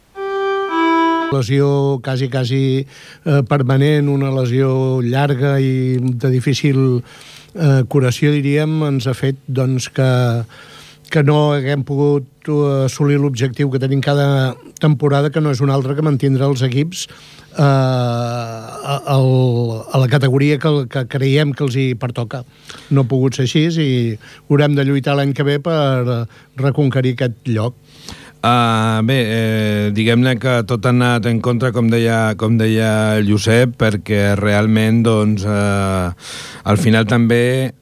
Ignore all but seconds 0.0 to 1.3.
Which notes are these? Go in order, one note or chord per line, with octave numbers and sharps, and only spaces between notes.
G4
E4